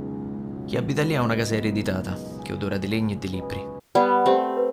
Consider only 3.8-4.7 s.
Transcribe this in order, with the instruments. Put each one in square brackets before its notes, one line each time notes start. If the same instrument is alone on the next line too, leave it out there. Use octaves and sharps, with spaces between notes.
[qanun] G3 B3 [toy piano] D5 F#5
[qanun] A3 C4 [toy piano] G4
[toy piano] B4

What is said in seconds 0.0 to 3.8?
Chi abita lì ha una casa ereditata, che odora di legno e di libri.